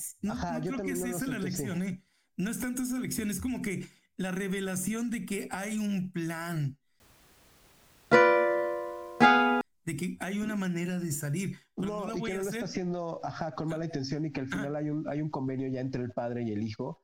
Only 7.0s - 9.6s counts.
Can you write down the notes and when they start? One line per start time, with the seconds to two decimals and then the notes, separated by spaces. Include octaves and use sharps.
8.11 F4 B4 D5
9.20 B3 G#4 F5 F#5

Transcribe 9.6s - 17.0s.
de que hay una manera de salir. no, no y que no lo está haciendo ajá, con mala intención y que al ah. final hay un, hay un convenio ya entre el padre y el hijo.